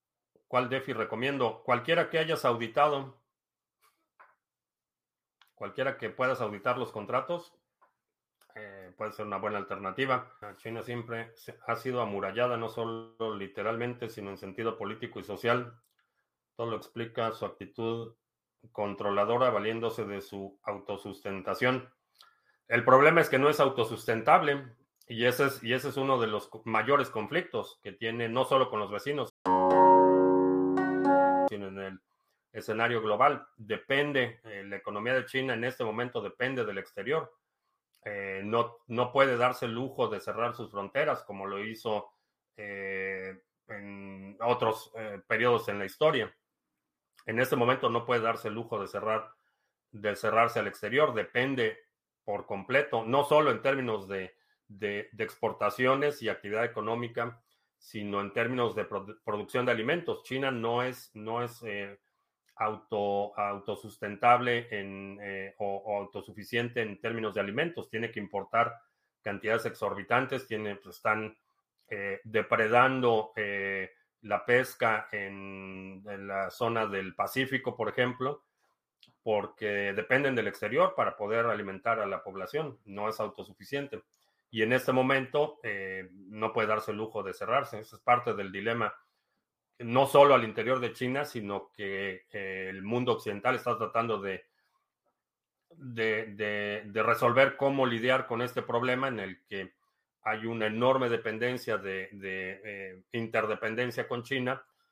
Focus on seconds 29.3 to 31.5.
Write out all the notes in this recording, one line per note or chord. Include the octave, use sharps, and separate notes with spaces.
F#2
D#3
F#4
C#4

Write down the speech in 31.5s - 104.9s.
sino en el escenario global. Depende, eh, la economía de China en este momento depende del exterior. Eh, no, no puede darse el lujo de cerrar sus fronteras como lo hizo eh, en otros periodos en la historia. En este momento no puede darse el lujo de cerrar, de cerrarse al exterior. Depende por completo, no solo en términos de de, exportaciones y actividad económica, sino en términos de producción de alimentos. China no es, no es eh, auto, autosustentable en, eh, o, autosuficiente en términos de alimentos. Tiene que importar cantidades exorbitantes, pues, están eh, depredando la pesca en, en, la zona del Pacífico, por ejemplo, porque dependen del exterior para poder alimentar a la población. No es autosuficiente y en este momento eh, no puede darse el lujo de cerrarse. Esa es parte del dilema, no solo al interior de China, sino que eh, el mundo occidental está tratando de, de, resolver cómo lidiar con este problema en el que hay una enorme dependencia de, eh, interdependencia con China,